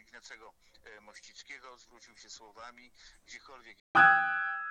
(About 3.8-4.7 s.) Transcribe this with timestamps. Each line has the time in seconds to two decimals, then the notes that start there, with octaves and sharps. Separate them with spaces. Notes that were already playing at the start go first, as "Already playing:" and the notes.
3.95 G5 D#6 E6 F#6 G#6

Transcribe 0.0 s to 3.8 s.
Ignacego e, Mościckiego zwrócił się słowami gdziekolwiek